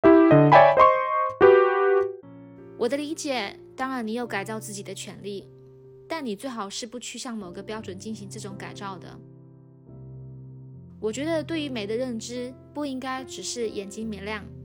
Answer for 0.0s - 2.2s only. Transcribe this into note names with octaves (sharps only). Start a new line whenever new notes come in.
E4 G4 E5
D3 D#5
C#5 D5 E5 G5 G#5 B5
C5 D#5 C6 C#6
F#4 G4 B4